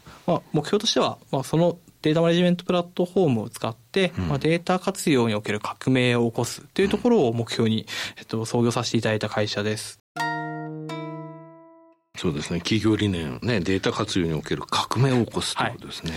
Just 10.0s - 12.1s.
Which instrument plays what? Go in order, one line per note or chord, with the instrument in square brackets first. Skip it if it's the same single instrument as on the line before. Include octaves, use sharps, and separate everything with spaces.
[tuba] D#3 [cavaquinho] F5 A#5
[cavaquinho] E4